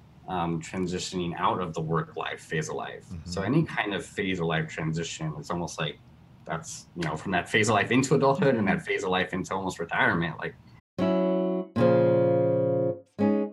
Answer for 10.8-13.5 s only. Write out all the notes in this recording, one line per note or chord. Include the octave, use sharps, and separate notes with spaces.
F#3 C#4 E4
A#2 C#3 F3
G#3 C#4 D#4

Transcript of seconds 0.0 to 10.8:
um, transitioning out of the work life phase of life. So any kind of phase of life transition, it's almost like that's, you know, from that phase of life into adulthood and that phase of life into almost retirement, like